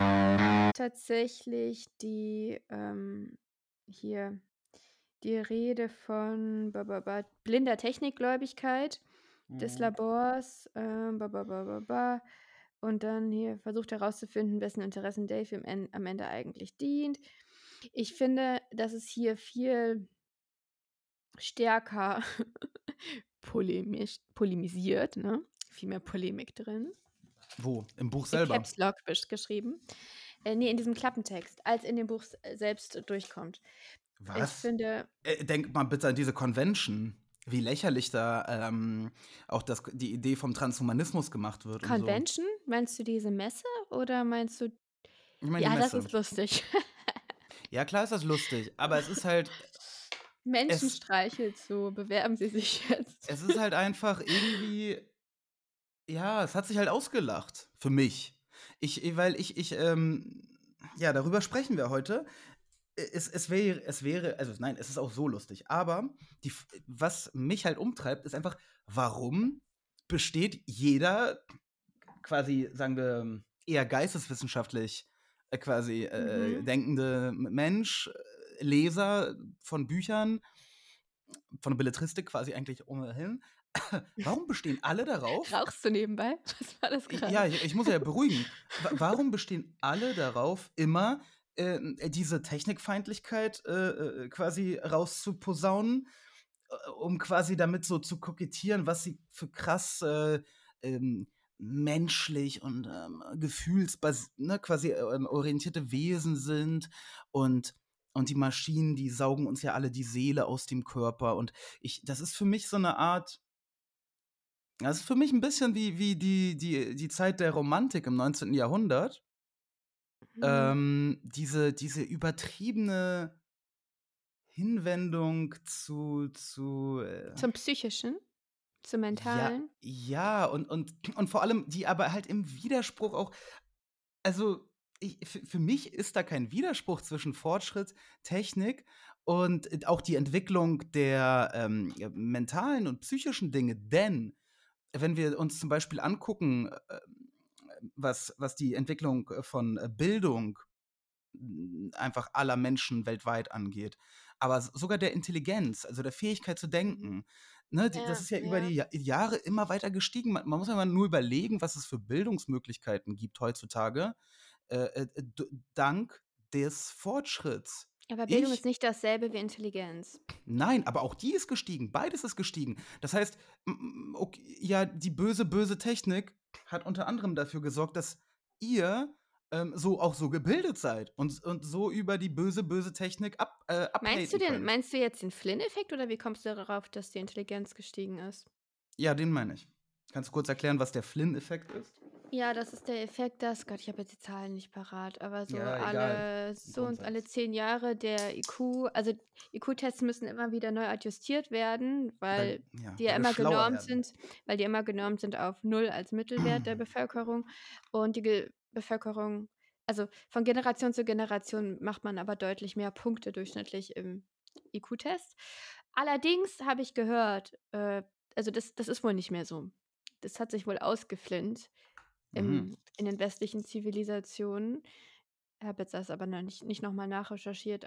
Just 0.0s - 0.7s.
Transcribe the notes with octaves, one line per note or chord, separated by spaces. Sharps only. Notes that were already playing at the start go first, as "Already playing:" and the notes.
Already playing: G2
G#2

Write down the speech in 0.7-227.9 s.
tatsächlich die, ähm, hier, die Rede von ba, ba, ba, blinder Technikgläubigkeit des Mhm. Labors, ba. Und dann hier versucht herauszufinden, wessen Interessen Dave En am Ende eigentlich dient. Ich finde, dass es hier viel stärker polemisch, polemisiert, ne? Viel mehr Polemik drin. wo? Im Buch In selber. Caps Lock geschrieben. Äh, nee, in diesem Klappentext, als in dem Buch selbst durchkommt. Ich Was? finde, Äh, denk mal bitte an diese Convention. Wie lächerlich da ähm, auch das, die Idee vom Transhumanismus gemacht wird und so. Convention, meinst du diese Messe oder meinst du. Ich meine, Ja, das ist lustig. Ja, klar ist das lustig, aber es ist halt, Menschenstreichel zu, bewerben Sie sich jetzt. es ist halt einfach irgendwie, ja, es hat sich halt ausgelacht für mich. Ich, weil ich, ich, ähm, ja, darüber sprechen wir heute. Es, es wäre, es wäre, also nein, es ist auch so lustig, aber die, was mich halt umtreibt, ist einfach, warum besteht jeder quasi, sagen wir, eher geisteswissenschaftlich äh, quasi äh, Mhm. denkende Mensch, äh, Leser von Büchern, von der Belletristik quasi eigentlich ohnehin. Warum bestehen alle darauf? Rauchst du nebenbei? Was war das gerade? Ja, ich, ich muss ja beruhigen. Wa- Warum bestehen alle darauf, immer äh, diese Technikfeindlichkeit äh, äh, quasi rauszuposaunen, äh, um quasi damit so zu kokettieren, was sie für krass äh, ähm, menschlich und ähm, gefühlsbas ne, quasi ähm, orientierte Wesen sind und und die Maschinen, die saugen uns ja alle die Seele aus dem Körper und ich, das ist für mich so eine Art das ist für mich ein bisschen wie, wie die, die, die Zeit der Romantik im 19. Jahrhundert. Mhm. Ähm, diese, diese übertriebene Hinwendung zu, zu äh, Zum Psychischen? Zum ja, Mentalen? ja, und, und, und vor allem, die aber halt im Widerspruch auch, also ich, für, mich ist da kein Widerspruch zwischen Fortschritt, Technik und auch die Entwicklung der ähm, ja, mentalen und psychischen Dinge, denn wenn wir uns zum Beispiel angucken, äh, was, was die Entwicklung von äh, Bildung einfach aller Menschen weltweit angeht, aber sogar der Intelligenz, also der Fähigkeit zu denken, ne, die, Ja, das ist ja, über ja. die Ja- Jahre immer weiter gestiegen. Man, man muss ja mal nur überlegen, was es für Bildungsmöglichkeiten gibt heutzutage, äh, äh, dank des Fortschritts. Aber Bildung Ich- ist nicht dasselbe wie Intelligenz. Nein, aber auch die ist gestiegen. Beides ist gestiegen. Das heißt, okay, ja, die böse, böse Technik hat unter anderem dafür gesorgt, dass ihr ähm, so auch so gebildet seid und, und so über die böse, böse Technik ab, äh, Meinst du, den, könnt. meinst du jetzt den Flynn-Effekt oder wie kommst du darauf, dass die Intelligenz gestiegen ist? Ja, den meine ich. Kannst du kurz erklären, was der Flynn-Effekt ist? Ja, das ist der Effekt, dass, Gott, ich habe jetzt die Zahlen nicht parat, aber so Ja, alle so und alle zehn Jahre der IQ, also IQ-Tests müssen immer wieder neu adjustiert werden, weil Weil- ja, die ja immer genormt werden. sind, weil die immer genormt sind auf null als Mittelwert der Bevölkerung und die Ge Bevölkerung, also von Generation zu Generation macht man aber deutlich mehr Punkte durchschnittlich im IQ-Test. Allerdings habe ich gehört, äh, also das, das ist wohl nicht mehr so. Das hat sich wohl ausgeflinnt im, Mhm. in den westlichen Zivilisationen. Ich habe jetzt das aber noch nicht, nicht nochmal nachrecherchiert,